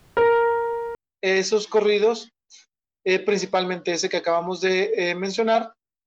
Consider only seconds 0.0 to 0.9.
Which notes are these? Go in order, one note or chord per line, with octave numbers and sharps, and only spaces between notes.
A#4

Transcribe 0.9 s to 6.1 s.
esos corridos, eh, principalmente ese que acabamos de eh, mencionar,